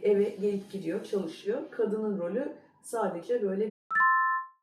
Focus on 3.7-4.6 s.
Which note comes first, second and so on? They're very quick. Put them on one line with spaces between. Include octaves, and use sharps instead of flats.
E6 A6 C6